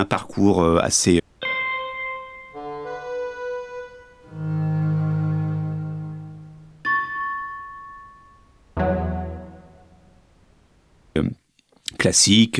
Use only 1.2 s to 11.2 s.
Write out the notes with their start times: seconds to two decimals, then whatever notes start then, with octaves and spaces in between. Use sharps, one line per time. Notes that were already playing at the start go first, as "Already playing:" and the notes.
1.43 C5 C6
2.54 D3
2.85 B4
4.26 G#2 D#3
6.85 C#6 A6
8.77 E2 F#3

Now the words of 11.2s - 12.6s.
euh, classique